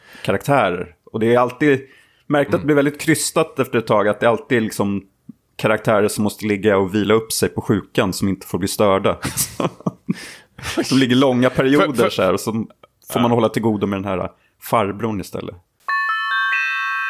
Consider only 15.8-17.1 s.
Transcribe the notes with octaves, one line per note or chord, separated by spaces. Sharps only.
C#6 A6
E6
G6
A#6 B6 D#7 E7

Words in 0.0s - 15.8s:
karaktärer. Och det är alltid märkt att det blir väldigt krystat efter ett tag. Att det alltid är liksom karaktärer som måste ligga och vila upp sig på sjukan som inte får bli störda. som ligger långa perioder För- för- så här och så får man hålla till godo med den här farbrorn istället.